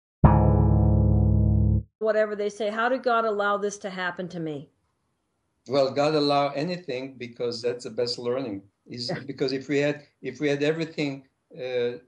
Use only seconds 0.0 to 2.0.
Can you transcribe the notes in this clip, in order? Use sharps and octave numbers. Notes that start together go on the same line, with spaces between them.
C#2 G#2 D3 E3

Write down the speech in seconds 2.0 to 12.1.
whatever, they say, "How did God allow this to happen to me?" Well god allow anything because that's the best learning. Is because if we had if we had everything uh,